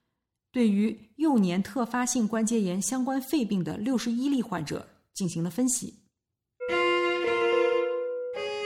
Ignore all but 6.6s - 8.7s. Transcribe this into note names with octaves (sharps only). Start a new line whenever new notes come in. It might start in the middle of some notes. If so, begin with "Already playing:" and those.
Already playing: B4
F4
F4 A#4
A#4
B4
G#4 C#5